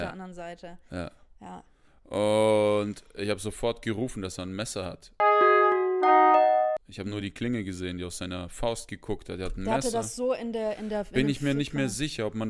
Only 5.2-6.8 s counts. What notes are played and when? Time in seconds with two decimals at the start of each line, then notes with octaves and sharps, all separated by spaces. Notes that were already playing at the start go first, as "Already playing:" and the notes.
Already playing: G#4 D#5
5.41 F#4
5.72 F#4
6.02 D#4 F#5
6.34 D#5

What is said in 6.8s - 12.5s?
Ich habe nur die Klinge gesehen, die aus seiner Faust geguckt hat. Er hat ein Der hatte Messer. das so in der, in der in Bin ich mir nicht mehr sicher, ob man